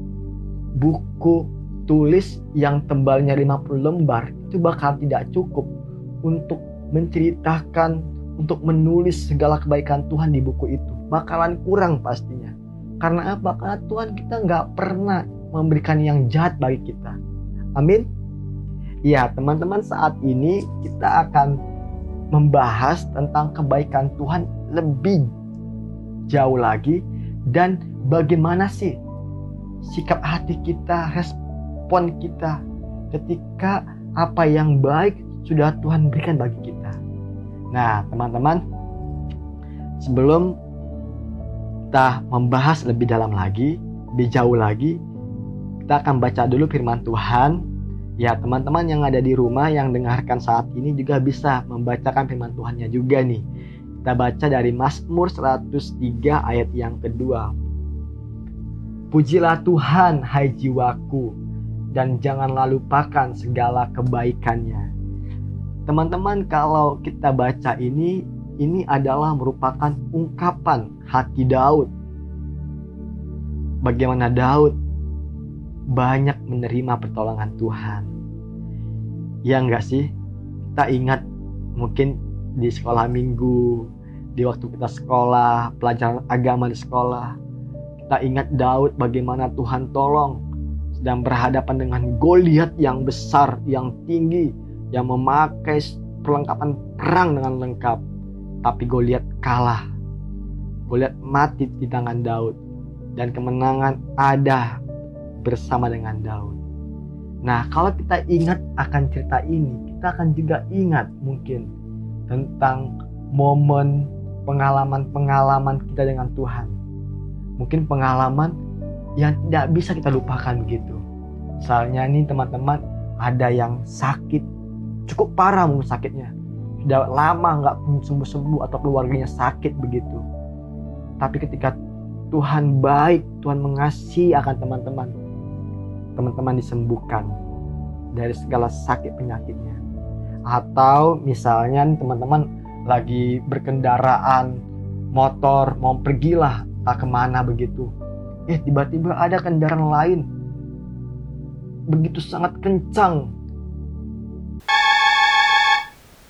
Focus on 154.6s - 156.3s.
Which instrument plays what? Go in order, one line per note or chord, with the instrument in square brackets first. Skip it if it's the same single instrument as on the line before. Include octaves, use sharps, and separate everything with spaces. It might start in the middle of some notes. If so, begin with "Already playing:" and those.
[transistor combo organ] G#5 A5 C#6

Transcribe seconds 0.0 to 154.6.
Buku tulis yang tebalnya 50 lembar itu bakal tidak cukup untuk menceritakan untuk menulis segala kebaikan Tuhan di buku itu bakalan kurang pastinya karena apa? karena Tuhan kita nggak pernah memberikan yang jahat bagi kita amin ya teman-teman saat ini kita akan membahas tentang kebaikan Tuhan lebih jauh lagi dan bagaimana sih sikap hati kita respon kita ketika apa yang baik sudah Tuhan berikan bagi kita. Nah, teman-teman, sebelum kita membahas lebih dalam lagi, lebih jauh lagi, kita akan baca dulu firman Tuhan. Ya, teman-teman yang ada di rumah yang dengarkan saat ini juga bisa membacakan firman Tuhannya juga nih. Kita baca dari Mazmur 103 ayat yang kedua. Pujilah Tuhan, hai jiwaku, dan janganlah lupakan segala kebaikannya. Teman-teman, kalau kita baca ini, ini adalah merupakan ungkapan hati Daud. Bagaimana Daud banyak menerima pertolongan Tuhan. Ya enggak sih? Kita ingat mungkin di sekolah minggu, di waktu kita sekolah, pelajaran agama di sekolah. Kita ingat Daud bagaimana Tuhan tolong dan berhadapan dengan Goliat yang besar, yang tinggi, yang memakai perlengkapan perang dengan lengkap. Tapi Goliat kalah. Goliat mati di tangan Daud dan kemenangan ada bersama dengan Daud. Nah, kalau kita ingat akan cerita ini, kita akan juga ingat mungkin tentang momen pengalaman-pengalaman kita dengan Tuhan. Mungkin pengalaman yang tidak bisa kita lupakan gitu. Misalnya nih teman-teman ada yang sakit cukup parah mungkin sakitnya lama nggak sembuh-sembuh atau keluarganya sakit begitu. Tapi ketika Tuhan baik, Tuhan mengasihi akan teman-teman. Teman-teman disembuhkan dari segala sakit penyakitnya. Atau misalnya teman-teman lagi berkendaraan motor mau pergilah tak ke mana begitu eh tiba-tiba ada kendaraan lain begitu sangat kencang